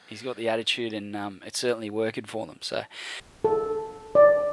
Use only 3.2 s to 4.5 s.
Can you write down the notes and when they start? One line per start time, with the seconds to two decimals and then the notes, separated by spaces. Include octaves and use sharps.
3.44 A4
4.15 D5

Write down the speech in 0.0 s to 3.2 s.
He's got the attitude, and um, it's certainly working for them. So,